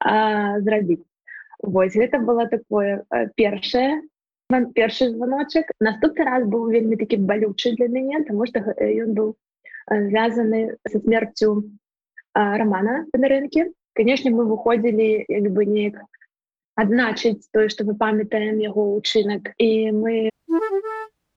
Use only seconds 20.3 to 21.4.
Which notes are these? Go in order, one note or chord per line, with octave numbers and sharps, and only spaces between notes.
E4
A4
G4
A4